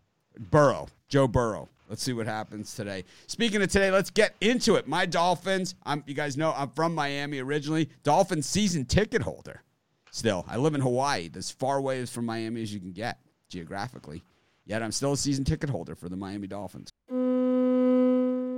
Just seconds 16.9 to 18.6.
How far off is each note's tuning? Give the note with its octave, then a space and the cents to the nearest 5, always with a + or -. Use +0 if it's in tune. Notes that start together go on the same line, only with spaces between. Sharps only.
B3 +40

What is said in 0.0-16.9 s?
Burrow, Joe Burrow. Let's see what happens today. Speaking of today, let's get into it. My Dolphins, I'm, you guys know I'm from Miami originally. Dolphins season ticket holder. Still, I live in Hawaii, as far away from Miami as you can get geographically. Yet I'm still a season ticket holder for the Miami Dolphins.